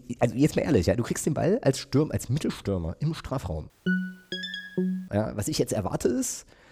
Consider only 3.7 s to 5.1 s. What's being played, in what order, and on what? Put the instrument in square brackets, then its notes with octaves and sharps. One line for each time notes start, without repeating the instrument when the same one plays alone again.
[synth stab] F#3 F#6
F#3 G#6
A6
G#6
F#3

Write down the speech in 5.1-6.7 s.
Ja, was ich jetzt erwarte ist,